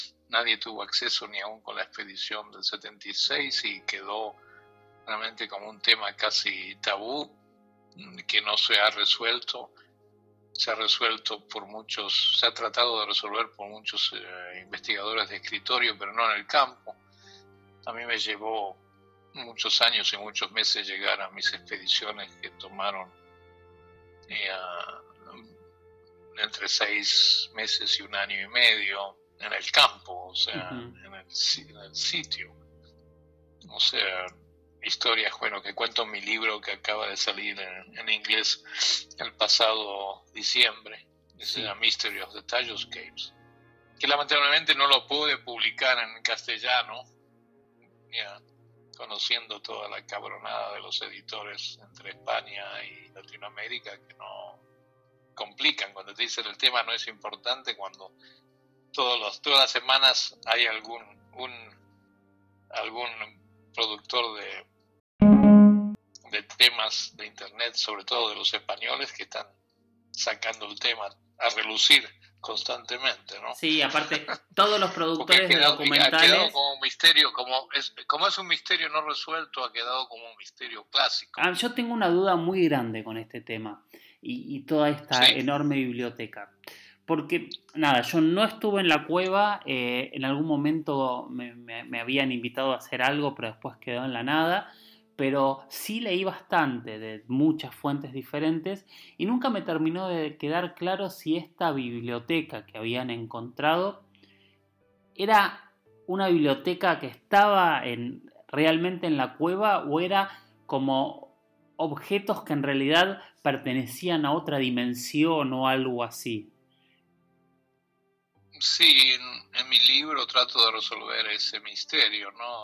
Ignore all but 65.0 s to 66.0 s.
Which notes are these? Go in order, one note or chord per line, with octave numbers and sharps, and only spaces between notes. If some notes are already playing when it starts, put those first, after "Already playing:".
G#3
C#4
G#3